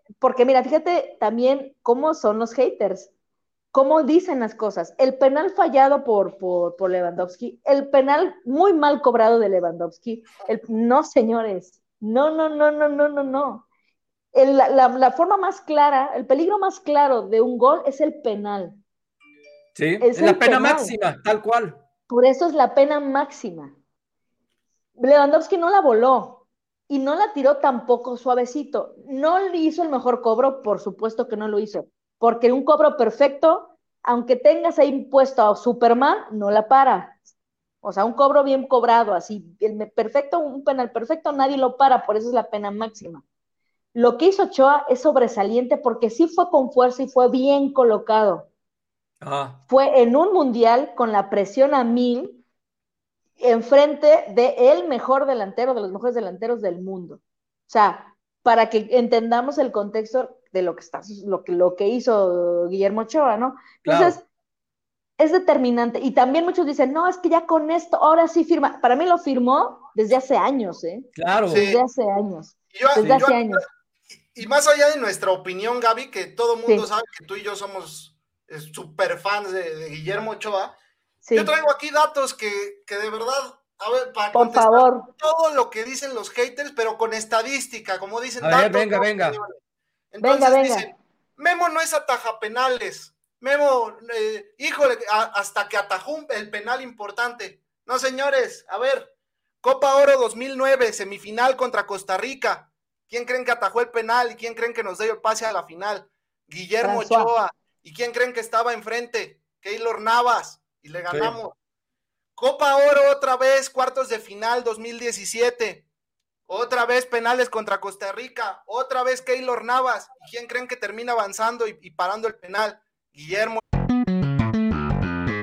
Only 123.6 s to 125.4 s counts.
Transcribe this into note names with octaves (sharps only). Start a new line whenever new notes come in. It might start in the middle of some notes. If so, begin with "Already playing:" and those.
F1
B3
F#3
C#3
A2
A3
D2
F#1
F2
G#2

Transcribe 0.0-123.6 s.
porque mira, fíjate también cómo son los haters, cómo dicen las cosas. El penal fallado por, por, por Lewandowski, el penal muy mal cobrado de Lewandowski. El, no, señores, no, no, no, no, no, no, no. El, la, la, forma más clara, el peligro más claro de un gol es el penal. Sí, es la pena penal. máxima, tal cual. Por eso es la pena máxima. Lewandowski no la voló y no la tiró tampoco suavecito. No le hizo el mejor cobro, por supuesto que no lo hizo, porque un cobro perfecto, aunque tengas ahí puesto a Superman, no la para. O sea, un cobro bien cobrado, así, el perfecto, un penal perfecto, nadie lo para, por eso es la pena máxima. Lo que hizo Ochoa es sobresaliente porque sí fue con fuerza y fue bien colocado. Ah. Fue en un mundial con la presión a mil, enfrente de el mejor delantero, de los mejores delanteros del mundo. O sea, para que entendamos el contexto de lo que está, lo que, lo que hizo Guillermo Ochoa, ¿no? Entonces, claro. es determinante. Y también muchos dicen, no, es que ya con esto, ahora sí firma. Para mí lo firmó desde hace años, ¿eh? Claro. Desde sí. hace años. Yo, desde hace años. Y más allá de nuestra opinión, Gaby, que todo el mundo sí. sabe que tú y yo somos eh, super fans de, de Guillermo Ochoa, Sí. Yo traigo aquí datos que, que de verdad, a ver, para Por favor. todo lo que dicen los haters, pero con estadística, como dicen a datos. Ver, venga, venga. Entonces venga, dicen, venga. Memo no es ataja penales. Memo, eh, híjole, a, hasta que atajó el penal importante. No, señores, a ver, Copa Oro 2009, semifinal contra Costa Rica. ¿Quién creen que atajó el penal y quién creen que nos dio el pase a la final? Guillermo François. Ochoa. ¿Y quién creen que estaba enfrente? Keylor Navas y le ganamos. Sí. Copa Oro otra vez, cuartos de final 2017. Otra vez penales contra Costa Rica. Otra vez Keylor Navas. ¿Y quién creen que termina avanzando y, y parando el penal? Guillermo